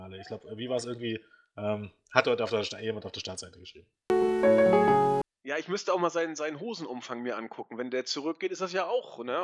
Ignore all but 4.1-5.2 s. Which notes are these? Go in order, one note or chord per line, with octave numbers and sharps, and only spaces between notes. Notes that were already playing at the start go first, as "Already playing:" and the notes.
Already playing: A3 F#4
A3
A2 C#5
C#5
F#3
G#4
C#3 G#4